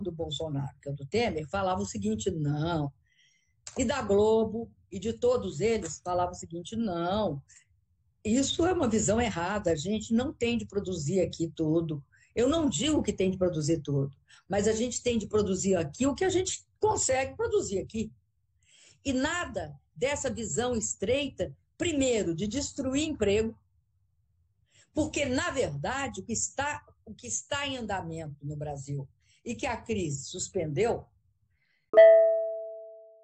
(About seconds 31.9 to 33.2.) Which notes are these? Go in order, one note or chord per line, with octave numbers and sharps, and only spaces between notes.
A4 E5